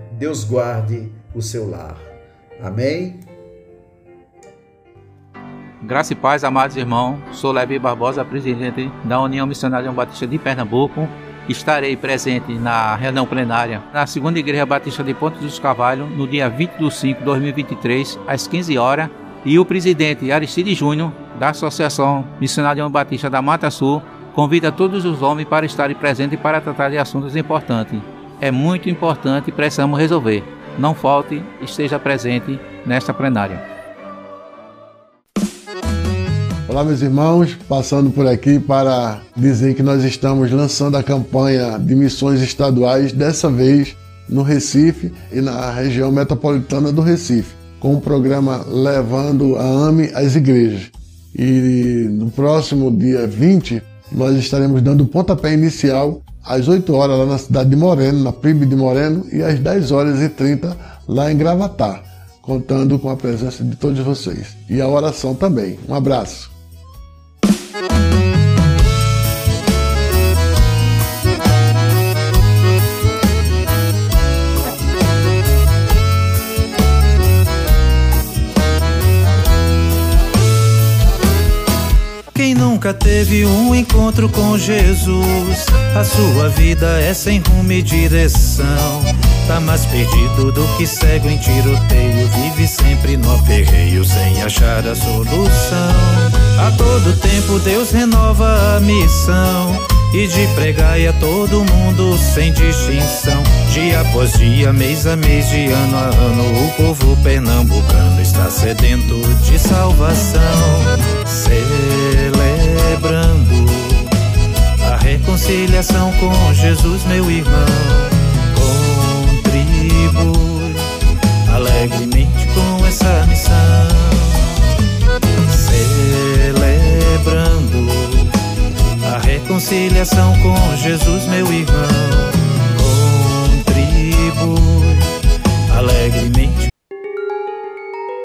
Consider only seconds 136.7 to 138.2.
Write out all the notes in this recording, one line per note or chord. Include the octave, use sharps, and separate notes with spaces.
G4
G#4
F6
G#5
A4
G4
C#7
A#5
B4